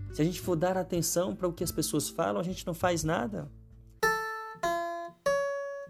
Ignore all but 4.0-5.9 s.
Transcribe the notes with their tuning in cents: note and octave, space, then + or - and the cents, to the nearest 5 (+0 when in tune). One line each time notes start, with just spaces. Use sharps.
A4 +0
F4 -40
C#5 +20